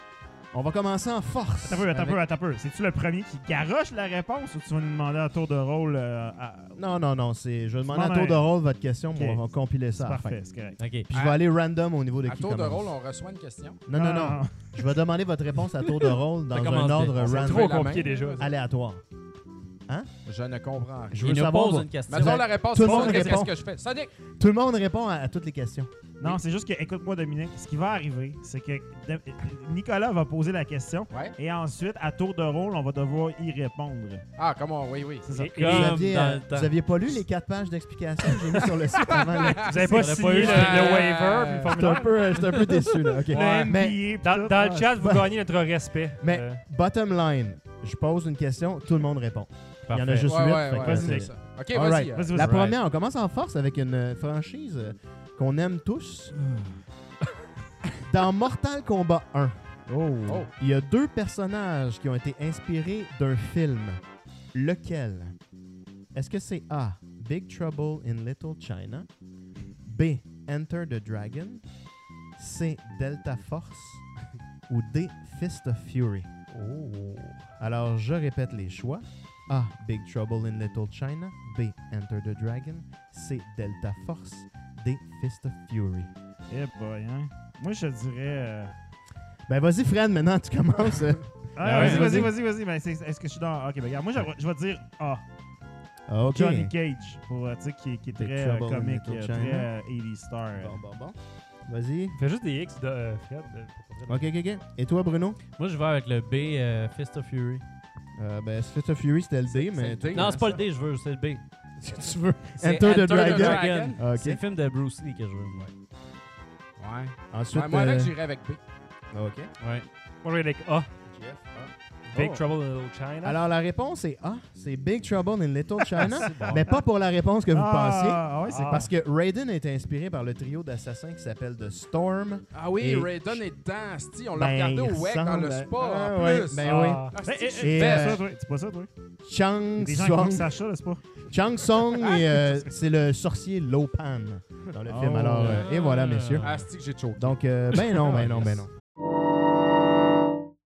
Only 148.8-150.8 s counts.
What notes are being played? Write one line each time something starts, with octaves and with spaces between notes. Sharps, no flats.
G1 E3 D4 A#5